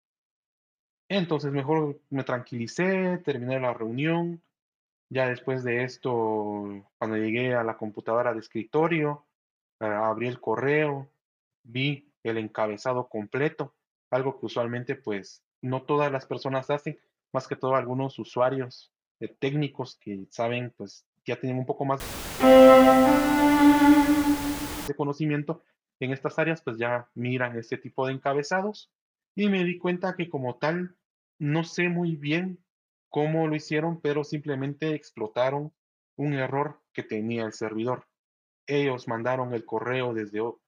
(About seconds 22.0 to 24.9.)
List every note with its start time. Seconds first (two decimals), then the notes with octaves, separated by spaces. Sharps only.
22.40 C4 E5
23.05 D4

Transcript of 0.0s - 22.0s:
Entonces mejor me tranquilicé, terminé la reunión. Ya después de esto, cuando llegué a la computadora de escritorio, abrí el correo, vi el encabezado completo, algo que usualmente pues no todas las personas hacen, más que todo algunos usuarios eh, técnicos que saben pues ya tienen un poco más